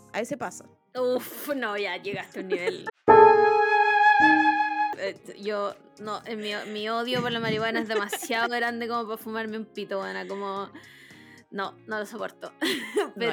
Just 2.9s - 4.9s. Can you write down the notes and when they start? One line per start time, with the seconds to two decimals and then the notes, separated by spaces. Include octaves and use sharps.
3.08 G#4 A4 G#5 A5
4.20 D#4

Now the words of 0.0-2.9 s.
A ese paso. Uf, no, ya llegaste a un nivel.